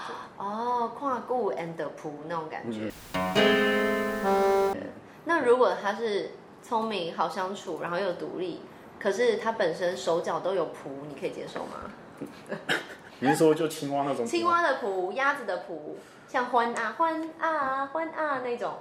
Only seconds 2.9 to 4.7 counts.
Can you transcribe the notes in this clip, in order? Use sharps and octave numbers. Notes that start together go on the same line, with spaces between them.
F#2
G#3 A3 C4
G3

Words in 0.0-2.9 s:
哦，跨顾 and 普那种感觉。